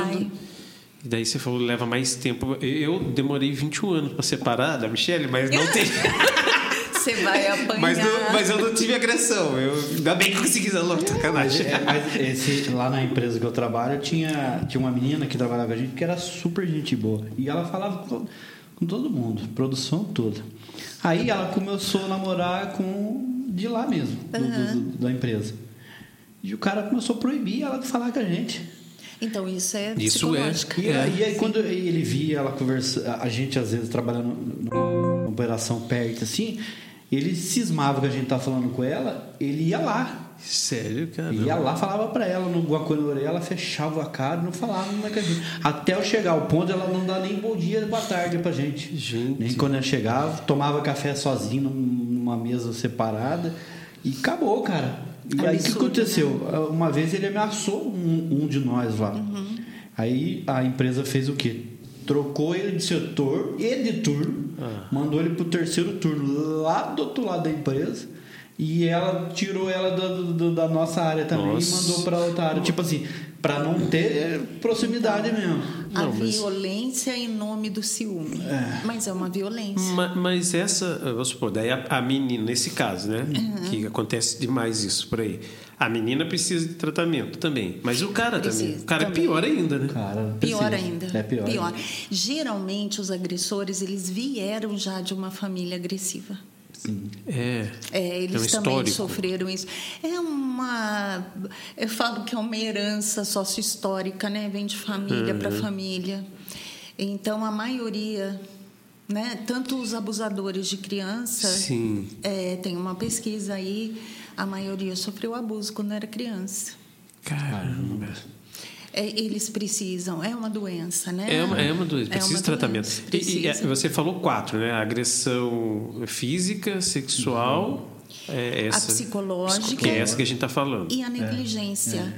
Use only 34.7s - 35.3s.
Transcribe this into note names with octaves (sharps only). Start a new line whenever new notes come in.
A#2 F3 C4 C5
C5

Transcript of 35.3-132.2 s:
operação perto assim, ele cismava que a gente tava falando com ela, ele ia lá. Sério, cara. Ia lá, falava pra ela, no alguma coisa na orelha, ela fechava a cara, não falava mais com a gente. Até eu chegar ao ponto, ela não dá nem bom dia, boa tarde pra gente. Gente. Nem quando ela chegava, tomava café sozinho numa mesa separada e acabou, cara. E aí o que aconteceu? Uma vez ele ameaçou um, um de nós lá. Aí a empresa fez o quê? Trocou ele de setor e de turno, mandou ele pro terceiro turno lá do outro lado da empresa. E ela tirou ela do- do- da nossa área também Nossa. e mandou pra outra área. Tipo assim, pra não ter proximidade mesmo. A Não, mas- violência em nome do ciúme. Mas é uma violência. Ma- Mas essa, vamos supor, daí a, a menina, nesse caso, né? Uhum. Que acontece demais isso por aí. A menina precisa de tratamento também. Mas o cara também. Precisa, O cara é também. pior ainda, né? Cara, Pior ainda. É pior. Geralmente os agressores eles vieram já de uma família agressiva. Sim. É. É, eles é um também histórico. sofreram isso. É uma. Eu falo que é uma herança sócio-histórica, né? Vem de família Uhum. para família. Então, a maioria, né? Tanto os abusadores de criança. Sim. é, tem uma pesquisa aí, a maioria sofreu abuso quando era criança. Caramba. É, eles precisam, é uma doença, né? É uma, é uma doença, É precisa uma de tratamento. doença, E- E, é, precisa. você falou quatro, né? Agressão física, sexual, é essa. psicológica. Que é essa que a gente está falando. E a negligência.